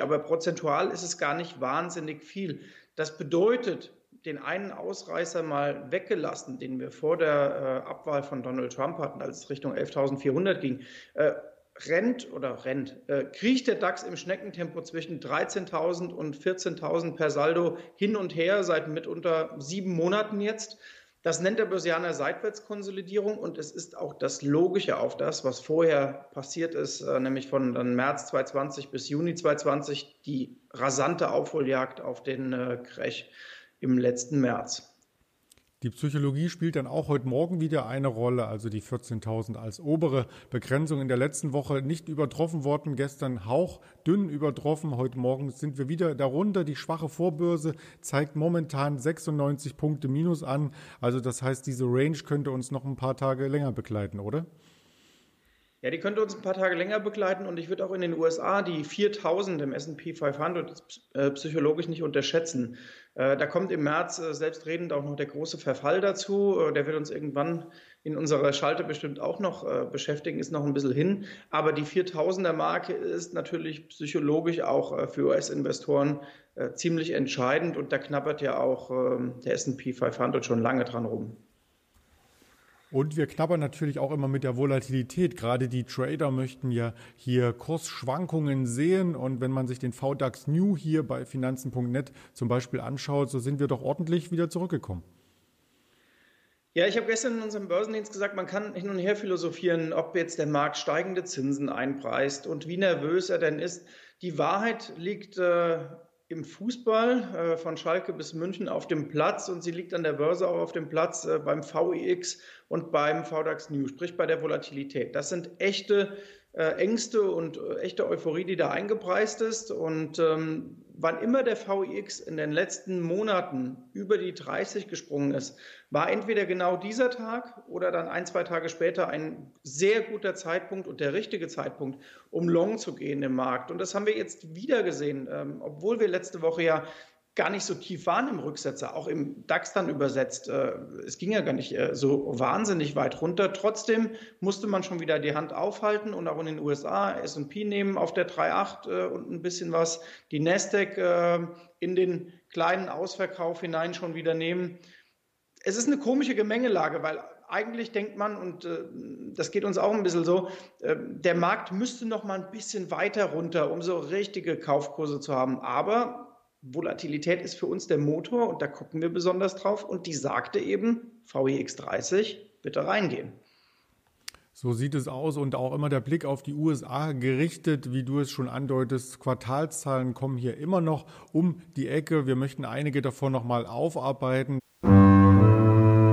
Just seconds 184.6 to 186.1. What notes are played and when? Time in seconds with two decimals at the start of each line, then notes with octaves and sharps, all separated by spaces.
184.85 G2
185.40 A2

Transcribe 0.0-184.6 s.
Aber prozentual ist es gar nicht wahnsinnig viel. Das bedeutet, den einen Ausreißer mal weggelassen, den wir vor der äh, Abwahl von Donald Trump hatten, als es Richtung 11.400 ging, äh, rennt oder rennt, äh, kriecht der DAX im Schneckentempo zwischen 13.000 und 14.000 per Saldo hin und her seit mitunter sieben Monaten jetzt. Das nennt der Börsianer Seitwärtskonsolidierung und es ist auch das Logische auf das, was vorher passiert ist, äh, nämlich von dann März 2020 bis Juni 2020, die rasante Aufholjagd auf den äh, Crash im letzten März. Die Psychologie spielt dann auch heute Morgen wieder eine Rolle, also die 14.000 als obere Begrenzung in der letzten Woche nicht übertroffen worden, gestern hauchdünn übertroffen, heute Morgen sind wir wieder darunter. Die schwache Vorbörse zeigt momentan 96 Punkte minus an, also das heißt, diese Range könnte uns noch ein paar Tage länger begleiten, oder? Ja, die könnte uns ein paar Tage länger begleiten und ich würde auch in den USA die 4000 im S&P 500 äh, psychologisch nicht unterschätzen. Äh, da kommt im März äh, selbstredend auch noch der große Verfall dazu. Der wird uns irgendwann in unserer Schalte bestimmt auch noch beschäftigen, ist noch ein bisschen hin. Aber die 4000er Marke ist natürlich psychologisch auch für US-Investoren ziemlich entscheidend und da knabbert ja auch ähm, der S&P 500 schon lange dran rum. Und wir knabbern natürlich auch immer mit der Volatilität. Gerade die Trader möchten ja hier Kursschwankungen sehen. Und wenn man sich den VDAX New hier bei finanzen.net zum Beispiel anschaut, so sind wir doch ordentlich wieder zurückgekommen. Ja, ich habe gestern in unserem Börsendienst gesagt, man kann hin und her philosophieren, ob jetzt der Markt steigende Zinsen einpreist und wie nervös er denn ist. Die Wahrheit liegt äh, im Fußball äh, von Schalke bis München auf dem Platz und sie liegt an der Börse auch auf dem Platz äh, beim VIX und beim VDAX New, sprich bei der Volatilität. Das sind echte Ängste und äh, echte Euphorie, die da eingepreist ist. Und ähm, wann immer der VIX in den letzten Monaten über die 30 gesprungen ist, war entweder genau dieser Tag oder dann ein, zwei Tage später ein sehr guter Zeitpunkt und der richtige Zeitpunkt, um long zu gehen im Markt. Und das haben wir jetzt wieder gesehen, ähm, obwohl wir letzte Woche ja gar nicht so tief waren im Rücksetzer, auch im DAX dann übersetzt. Äh, es ging ja gar nicht äh, so wahnsinnig weit runter. Trotzdem musste man schon wieder die Hand aufhalten und auch in den USA S&P nehmen auf der 3.8 äh, und ein bisschen was, die Nasdaq in den kleinen Ausverkauf hinein schon wieder nehmen. Es ist eine komische Gemengelage, weil eigentlich denkt man, und äh, das geht uns auch ein bisschen so, äh, der Markt müsste noch mal ein bisschen weiter runter, um so richtige Kaufkurse zu haben. Aber Volatilität ist für uns der Motor und da gucken wir besonders drauf und die sagte eben, VIX 30, bitte reingehen. So sieht es aus und auch immer der Blick auf die USA gerichtet, wie du es schon andeutest. Quartalszahlen kommen hier immer noch um die Ecke. Wir möchten einige davon nochmal aufarbeiten.